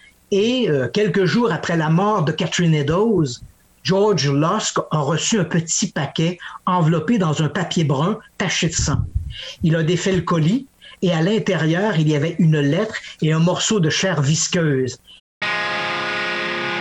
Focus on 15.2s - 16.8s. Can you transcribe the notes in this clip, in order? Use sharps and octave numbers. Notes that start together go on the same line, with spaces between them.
F3 G#3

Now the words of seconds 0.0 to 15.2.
Et quelques jours après la mort de Catherine Eddowes, George Lusk a reçu un petit paquet enveloppé dans un papier brun taché de sang. Il a défait le colis et à l'intérieur, il y avait une lettre et un morceau de chair visqueuse.